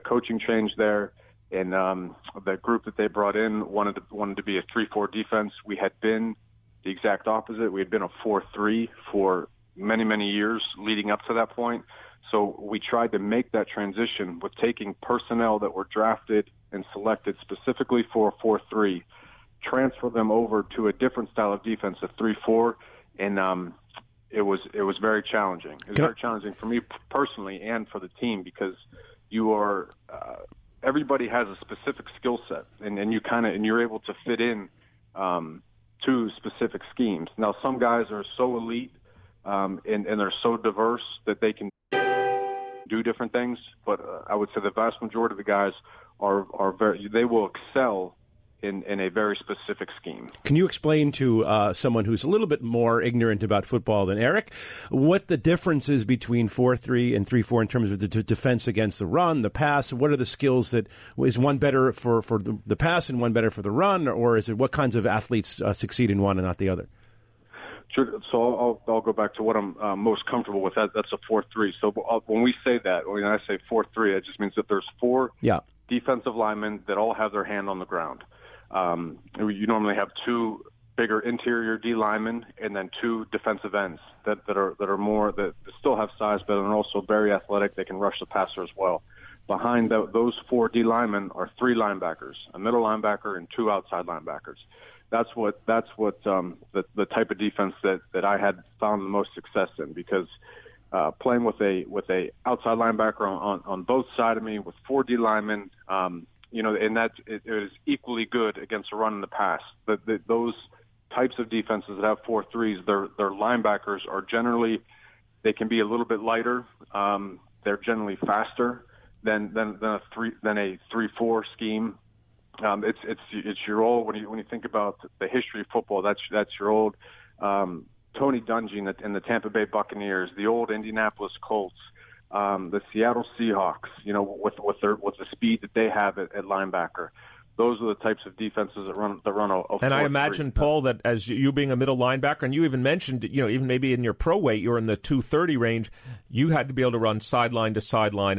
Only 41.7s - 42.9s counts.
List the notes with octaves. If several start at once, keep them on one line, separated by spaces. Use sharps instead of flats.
G4 B4 G5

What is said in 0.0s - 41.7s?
coaching change there, and um, the group that they brought in wanted to wanted to be a three four defense. We had been the exact opposite. We had been a 4-3 for many, many years leading up to that point. So we tried to make that transition with taking personnel that were drafted and selected specifically for a 4-3, transfer them over to a different style of defense, a 3-4, and um, it was it was very challenging. It was very challenging for me personally and for the team because you are uh, everybody has a specific skill set, and, and you kind of and you're able to fit in. Um, to specific schemes. Now, some guys are so elite um, and, and they're so diverse that they can